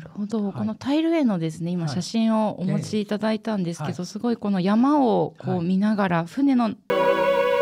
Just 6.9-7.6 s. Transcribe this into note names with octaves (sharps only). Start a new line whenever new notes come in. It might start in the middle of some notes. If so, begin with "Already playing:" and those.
Already playing: E3 G3 C4 B4 C#5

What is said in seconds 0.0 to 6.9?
るほど。はいこのタイル絵のですね、今はい写真をお持ちいただいたんですけど、はいすごいこの山をこうはい見ながら、船の、